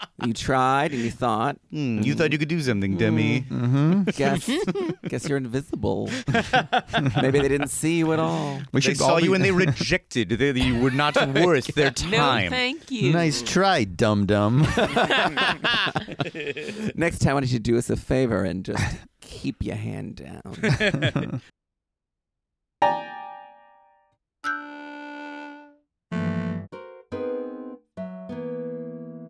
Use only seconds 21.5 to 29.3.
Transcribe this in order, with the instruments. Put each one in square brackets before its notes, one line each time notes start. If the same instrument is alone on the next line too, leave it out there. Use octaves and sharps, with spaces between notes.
[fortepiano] D5 G5 G#5 A#5
[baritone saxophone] D4 [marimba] E6 F#6 G6
[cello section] G2 E3 [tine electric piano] F3 A#3 [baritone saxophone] A3
[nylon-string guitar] F#4 A#4 C5
B3 C4 D#4 G#4 A#4 B4
F#3 E5
E3 A#3 B3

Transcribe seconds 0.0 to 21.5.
You tried and you thought, Hmm, you thought you could do something, Demi. guess guess you're invisible. Maybe they didn't see you at all. We They should saw all you and they rejected. They, you were not worth their time. No, thank you. Nice try, dum dum. Next time, why don't you do us a favor and just keep your hand down?